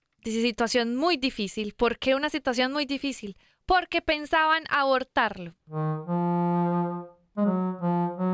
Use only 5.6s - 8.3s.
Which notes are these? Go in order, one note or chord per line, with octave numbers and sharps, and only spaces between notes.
D#3
F3
G#3
F#3
F3
F#3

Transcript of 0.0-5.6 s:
situación muy difícil. ¿Por qué una situación muy difícil? Porque pensaban abortarlo.